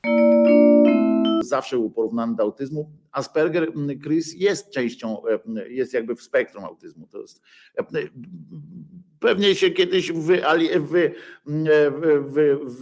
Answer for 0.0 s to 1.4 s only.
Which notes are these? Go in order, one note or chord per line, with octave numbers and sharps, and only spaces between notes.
A#3 E4 D5
D5
D5
A#3 D4 F4 D5
A3 C4 E4 E5
E4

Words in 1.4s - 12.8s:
zawsze był porównany do autyzmu. Asperger, Chris, jest częścią, jest jakby w spektrum autyzmu. To jest, pewnie się kiedyś wy, wy, wy,